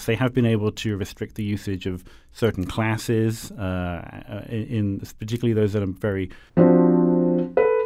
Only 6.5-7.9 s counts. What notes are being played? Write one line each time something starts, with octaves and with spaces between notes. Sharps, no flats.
F3 C4 D4 F#4
A4 B4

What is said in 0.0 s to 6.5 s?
They have been able to restrict the usage of certain classes, uh, uh in, particularly those that are very